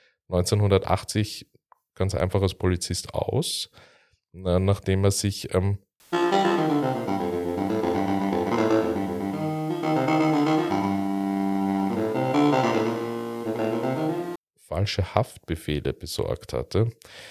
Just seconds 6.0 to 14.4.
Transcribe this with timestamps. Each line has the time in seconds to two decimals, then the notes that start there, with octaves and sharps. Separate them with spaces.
6.13 F3
6.31 G3
6.44 F3
6.57 D#3
6.69 D3
6.82 C3
6.95 A#2
7.07 G2
7.19 F2
7.32 F2
7.45 F2
7.57 G2
7.69 A2
7.82 F2
7.94 G2
8.07 G2
8.20 G2
8.31 F2
8.45 G2
8.51 A#2
8.57 A2
8.70 A2
8.82 F2
8.95 G2
9.07 F2
9.19 G2
9.33 D#3
9.70 F3
9.83 D#3
9.96 C3
10.07 D#3
10.19 D#3
10.32 D3
10.46 D#3
10.58 F3
10.70 G2
10.82 G2
11.89 A#2
11.96 A2
12.14 C3
12.33 D3
12.52 C3
12.63 A#2
12.73 A2
12.85 A#2
13.46 A2
13.54 A#2
13.58 A2
13.71 A#2
13.83 C3
13.96 D#3
14.09 F3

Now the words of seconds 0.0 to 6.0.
1980 ganz einfach als Polizist aus, nachdem er sich ähm,